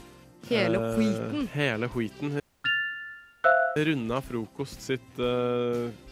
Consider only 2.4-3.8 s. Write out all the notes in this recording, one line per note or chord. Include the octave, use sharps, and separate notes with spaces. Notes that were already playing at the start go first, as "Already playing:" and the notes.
F6 A6 F7
C5 E5 F5 E6 F#6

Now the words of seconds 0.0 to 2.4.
Hele eh, skiten. Hele wheaten.